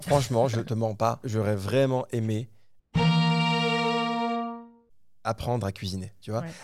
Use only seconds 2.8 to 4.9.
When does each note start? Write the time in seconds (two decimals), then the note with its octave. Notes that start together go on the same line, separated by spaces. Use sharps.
2.95 D#3 E3 A#3 A#4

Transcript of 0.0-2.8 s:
Franchement, franchement, je te mens pas. J'aurais vraiment aimé